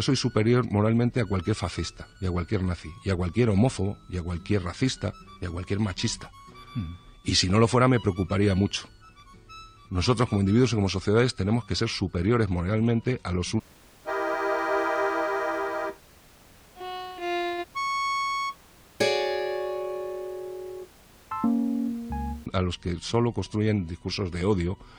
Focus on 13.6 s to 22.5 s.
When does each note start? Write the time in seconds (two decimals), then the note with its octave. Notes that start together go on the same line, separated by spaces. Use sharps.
14.06 E4 G4 A#4 D#5
16.78 F#4
17.20 F4
17.75 C#6
19.00 F#4 G#4 C#5 D5
21.31 A5 C6 E6
21.44 A#3 C#4
22.10 C#2 G#5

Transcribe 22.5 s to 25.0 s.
a los que solo construyen discursos de odio